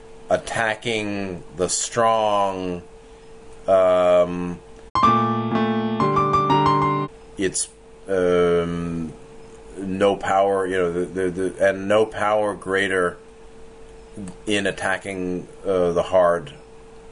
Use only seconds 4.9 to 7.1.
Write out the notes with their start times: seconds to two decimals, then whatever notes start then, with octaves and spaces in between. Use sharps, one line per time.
4.95 C6
5.03 A#2 A3 D6
5.51 A#2 A3
6.00 D3 G3 C6
6.16 D6
6.33 D6
6.49 D3 G3 A#5
6.66 C6
6.82 C6